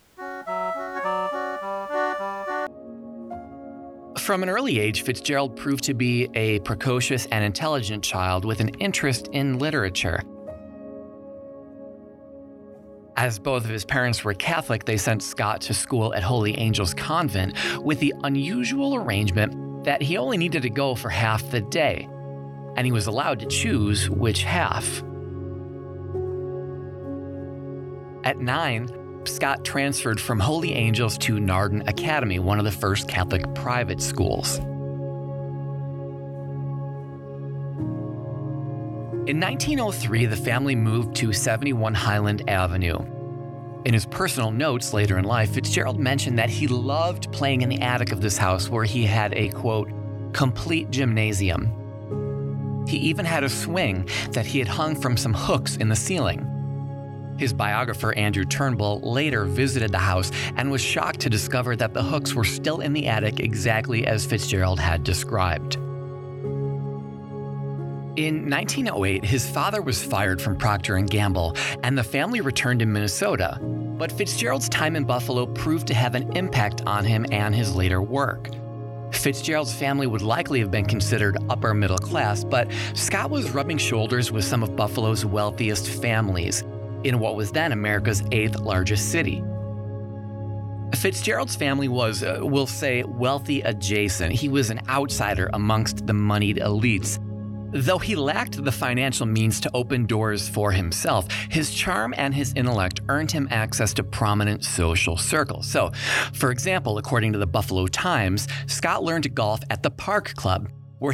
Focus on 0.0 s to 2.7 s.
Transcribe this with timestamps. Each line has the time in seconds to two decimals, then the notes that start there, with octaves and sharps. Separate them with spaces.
0.18 C#4 F#4
0.46 F#3 E5
0.75 C#4 F#4
0.95 C#5
1.03 F#3 D5
1.32 C#4 F#4
1.62 G3
1.89 D4 F#4
2.19 G3
2.47 D4 F#4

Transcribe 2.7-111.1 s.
From an early age, Fitzgerald proved to be a precocious and intelligent child with an interest in literature. As both of his parents were Catholic, they sent Scott to school at Holy Angels Convent with the unusual arrangement that he only needed to go for half the day, and he was allowed to choose which half. At nine, Scott transferred from Holy Angels to Nardin Academy, one of the first Catholic private schools. In 1903, the family moved to 71 Highland Avenue. In his personal notes later in life, Fitzgerald mentioned that he loved playing in the attic of this house where he had a quote, complete gymnasium. He even had a swing that he had hung from some hooks in the ceiling. His biographer, Andrew Turnbull, later visited the house and was shocked to discover that the hooks were still in the attic exactly as Fitzgerald had described. In 1908, his father was fired from Procter & Gamble, and the family returned to Minnesota. But Fitzgerald's time in Buffalo proved to have an impact on him and his later work. Fitzgerald's family would likely have been considered upper middle class, but Scott was rubbing shoulders with some of Buffalo's wealthiest families in what was then America's eighth largest city. Fitzgerald's family was, uh, we'll say, wealthy adjacent. He was an outsider amongst the moneyed elites. Though he lacked the financial means to open doors for himself, his charm and his intellect earned him access to prominent social circles. So, for example, according to the Buffalo Times, Scott learned golf at the Park Club, where